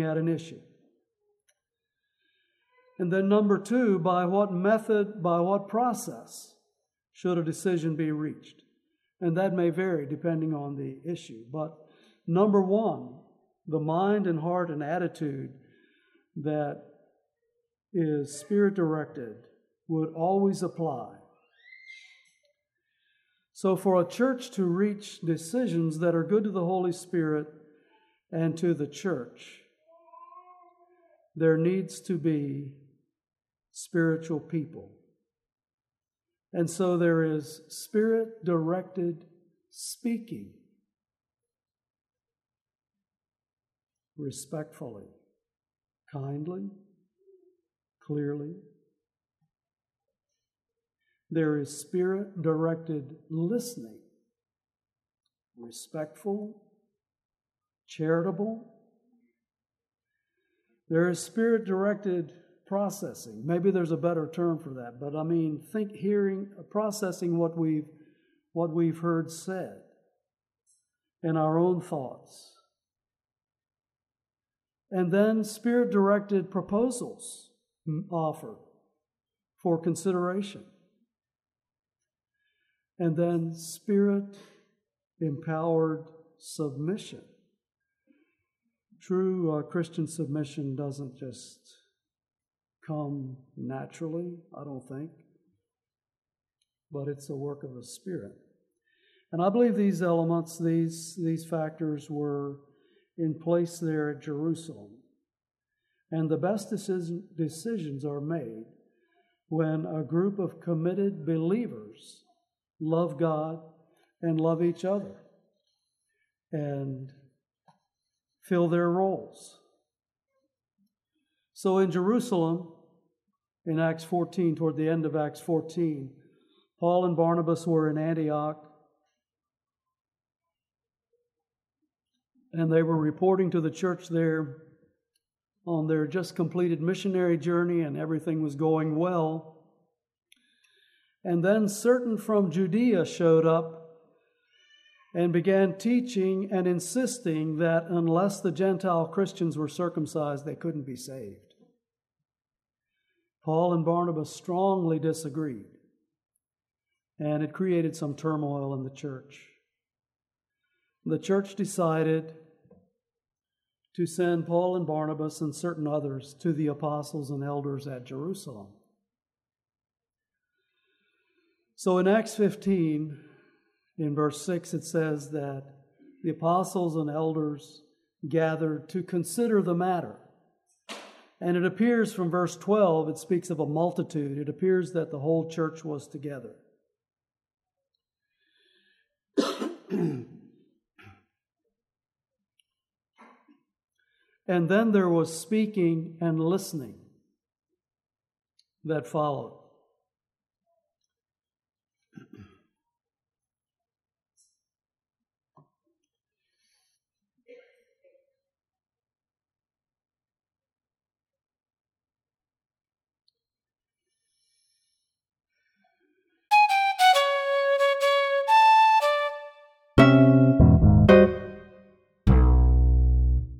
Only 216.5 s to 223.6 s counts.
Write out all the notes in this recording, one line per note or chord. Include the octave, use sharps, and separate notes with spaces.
G#5
G5
F#5
C#5
C#5
C#5
A5
D5
C3 C#4 E5
E2 G#2 B2
D#1 D#2 G#2
G3 F#4 C5 D#5
B1